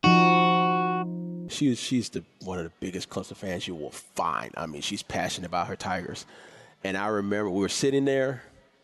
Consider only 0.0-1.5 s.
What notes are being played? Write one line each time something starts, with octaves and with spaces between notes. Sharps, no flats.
F3 D#4 F#4